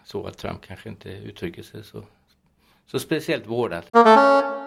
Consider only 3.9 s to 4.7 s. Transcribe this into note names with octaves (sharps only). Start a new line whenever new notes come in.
A#3
A3
C#4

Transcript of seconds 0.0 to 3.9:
så att Trump kanske inte uttrycker sig så, så speciellt vårdat